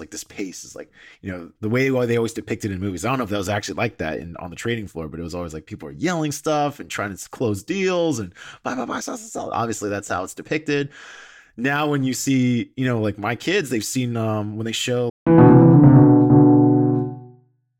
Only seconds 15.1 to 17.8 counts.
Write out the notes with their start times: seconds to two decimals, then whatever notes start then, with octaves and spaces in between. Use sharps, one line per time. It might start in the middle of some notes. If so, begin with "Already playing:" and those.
15.26 E3
15.38 B2 D3
15.50 C3 E3
15.61 C3 E3
15.73 D3
15.83 C3
15.93 B2 D3
16.29 B2 D3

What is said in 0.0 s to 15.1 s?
Like this pace is like you know the way they always depicted in movies. I don't know if that was actually like that in on the trading floor, but it was always like people are yelling stuff and trying to close deals and blah blah blah. blah, blah, blah. Obviously, that's how it's depicted. Now, when you see you know like my kids, they've seen um when they show